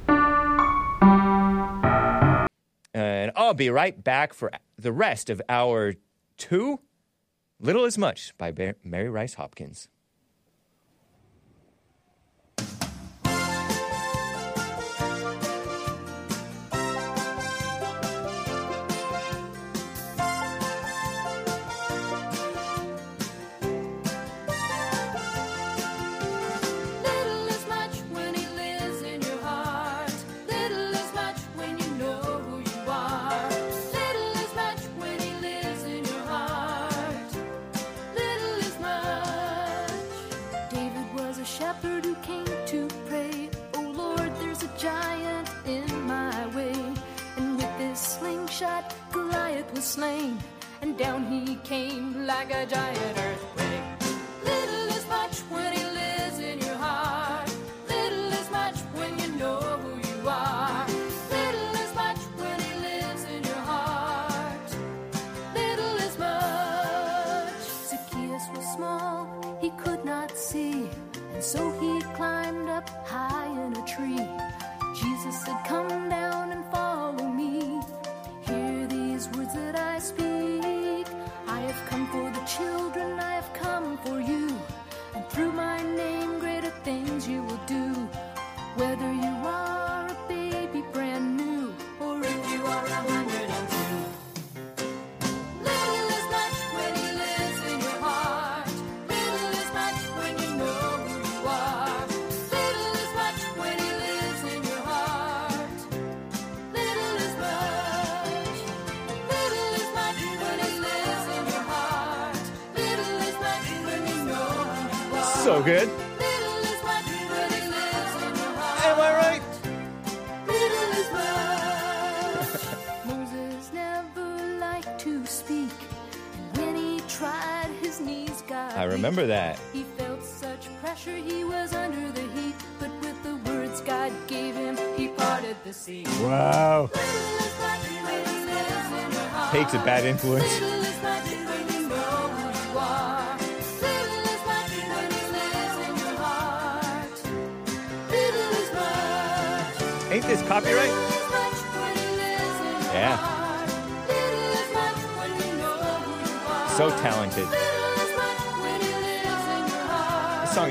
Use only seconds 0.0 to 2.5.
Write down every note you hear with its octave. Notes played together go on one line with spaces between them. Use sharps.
D4
C#6
G3
A#1
B1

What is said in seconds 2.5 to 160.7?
And I'll be right back for the rest of hour two. Little Is Much by Mary Rice Hopkins. Like a giant earthquake. Little is much when he lives in your heart. Little is much when you know who you are. Little is much when he lives in your heart. Little is much. Zacchaeus was small, he could not see, and so he climbed up high in a tree. Jesus said, Come down things you will do. Whether you are a baby brand new, or if you are a hundred and two. Little is much when he lives in your heart. Little is much when you know who you are. Little is much when he lives in your heart. Little is much. Little is much when he lives in your heart. Little is much when you know who you are. So good. Remember that. He felt such pressure, he was under the heat. But with the words God gave him, he parted the sea. Wow. Little is much when he lives in your heart. Hate's a bad influence. Little is much when you know who you are. Little is much when he lives in your heart. Little is much. Ain't this copyright? Little is much song